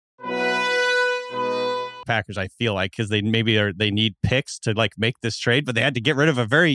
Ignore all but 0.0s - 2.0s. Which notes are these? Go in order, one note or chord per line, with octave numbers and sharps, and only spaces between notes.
B2 F#3 B3 E4 B4
B2 G#3 D#4 B4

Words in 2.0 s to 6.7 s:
Packers. I feel like because they maybe are they need picks to like make this trade, but they had to get rid of a very